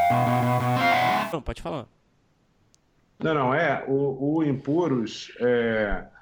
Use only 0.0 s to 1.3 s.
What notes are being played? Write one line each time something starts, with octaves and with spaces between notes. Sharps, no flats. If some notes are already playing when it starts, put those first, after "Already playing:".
Already playing: F5 G5
B2
B2
B2
B2
C4 F5
B2 E5 F#5
G#3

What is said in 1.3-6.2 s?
Não, pode falar. Não, não, é. O, o Impuros, é,